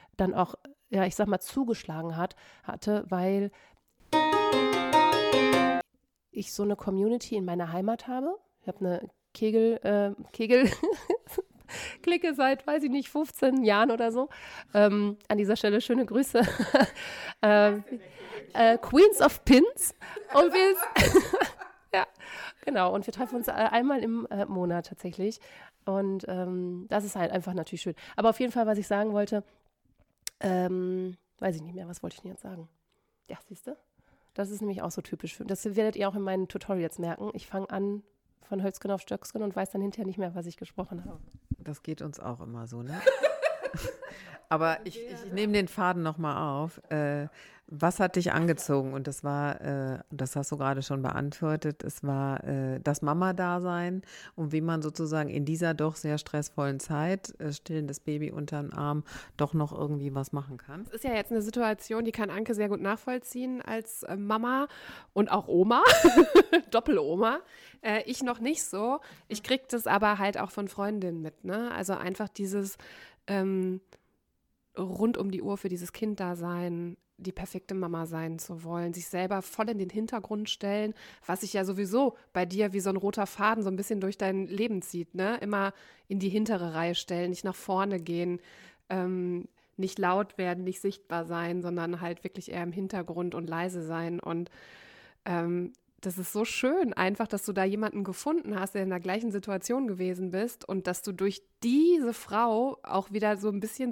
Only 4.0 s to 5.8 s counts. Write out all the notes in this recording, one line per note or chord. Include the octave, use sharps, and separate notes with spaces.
D#4
G#4
C4
F3
D#4
G#4
C4
F3